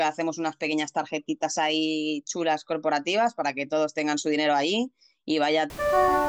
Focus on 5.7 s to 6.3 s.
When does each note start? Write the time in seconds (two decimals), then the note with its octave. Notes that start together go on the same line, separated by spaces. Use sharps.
5.79 D5
5.92 F#4
6.08 D4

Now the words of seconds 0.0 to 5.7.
hacemos unas pequeñas tarjetitas ahí chulas corporativas para que todos tengan su dinero ahí y vaya